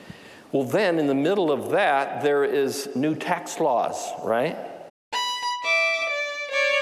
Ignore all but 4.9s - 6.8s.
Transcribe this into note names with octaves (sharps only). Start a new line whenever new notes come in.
B5
E5 D6
D5
C#5 D5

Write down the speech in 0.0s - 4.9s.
Well, then, in the middle of that, there is new tax laws, right?